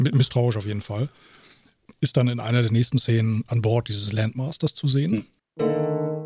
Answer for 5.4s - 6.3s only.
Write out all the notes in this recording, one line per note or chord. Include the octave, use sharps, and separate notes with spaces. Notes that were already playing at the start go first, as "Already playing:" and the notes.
D3 D#3 A3 A#3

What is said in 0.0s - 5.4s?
Misstrauisch auf jeden Fall. Ist dann in einer der nächsten Szenen an Bord dieses Landmasters zu sehen.